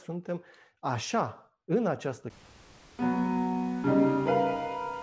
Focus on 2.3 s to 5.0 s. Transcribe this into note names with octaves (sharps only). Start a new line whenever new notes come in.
F#3 B3
C#3 G3 D#4
A#4 B4 F5